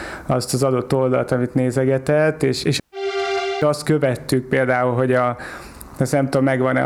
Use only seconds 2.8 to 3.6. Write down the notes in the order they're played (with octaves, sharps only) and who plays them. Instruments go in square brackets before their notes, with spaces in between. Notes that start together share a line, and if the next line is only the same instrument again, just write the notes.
[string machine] G4 F5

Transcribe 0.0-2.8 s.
azt az adott oldalt, amit nézegetett, és, és